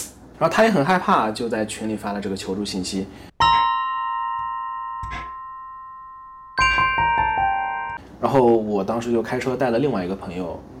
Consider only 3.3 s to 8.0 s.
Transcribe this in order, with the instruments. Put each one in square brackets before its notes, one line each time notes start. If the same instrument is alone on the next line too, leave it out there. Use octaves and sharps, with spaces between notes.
[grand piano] A#5 [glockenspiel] C6 E6 A#6 F7
[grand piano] C6 [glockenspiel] G6 D7 F7
[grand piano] C6
A#5
A5
G5